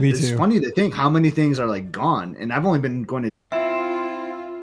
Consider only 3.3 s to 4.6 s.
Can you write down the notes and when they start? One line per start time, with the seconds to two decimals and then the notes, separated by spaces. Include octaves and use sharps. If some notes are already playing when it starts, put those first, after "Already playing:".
3.52 C4 E4 F4 E5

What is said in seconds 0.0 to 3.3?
Me it's too. funny to think how many things are like gone, and I've only been going to